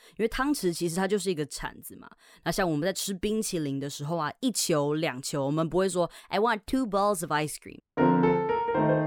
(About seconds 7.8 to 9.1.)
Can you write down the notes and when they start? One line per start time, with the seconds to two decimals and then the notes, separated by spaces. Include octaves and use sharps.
7.97 D3 F3 C4 A#4
8.23 A4
8.49 A#4
8.68 A#4
8.74 D#3 A3 D#4 C5
8.89 C5